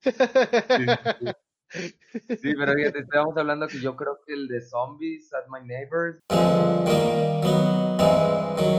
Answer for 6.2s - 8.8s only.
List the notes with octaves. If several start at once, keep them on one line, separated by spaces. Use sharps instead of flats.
G2 D3 F3 G#3 C4
D#3 G3 A#3 D#4
F#3 B3 D#4
G2 E3 G#3 C4 D#4
D#3 F#3